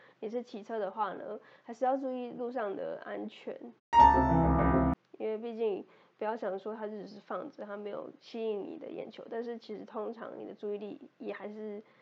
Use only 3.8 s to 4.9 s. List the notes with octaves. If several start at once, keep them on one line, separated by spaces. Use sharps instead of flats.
A#5
C#2 A5
C3
E3
C#2
C#2
C3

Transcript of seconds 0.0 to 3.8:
你是骑车的话呢，还是要注意路上的安全，